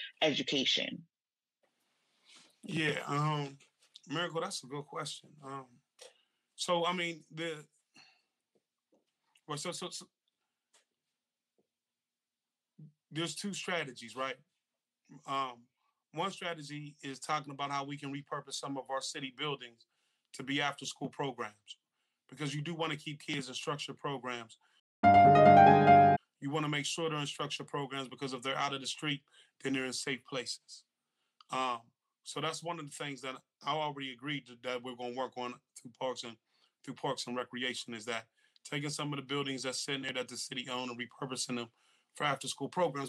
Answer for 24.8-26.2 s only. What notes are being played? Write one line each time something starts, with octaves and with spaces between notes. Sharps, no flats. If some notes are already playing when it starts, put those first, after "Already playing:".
G2 F5
F5
D3 G#3
D#5
G2 F5
G5
D3 G#3 G#5
G2 F5